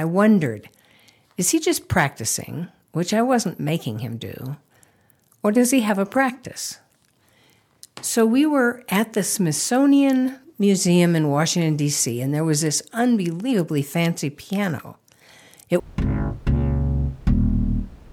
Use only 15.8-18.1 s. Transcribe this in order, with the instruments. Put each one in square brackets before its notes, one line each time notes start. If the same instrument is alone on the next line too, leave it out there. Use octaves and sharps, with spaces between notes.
[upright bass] G#1 C#2
C#2 A#2
D#1 B2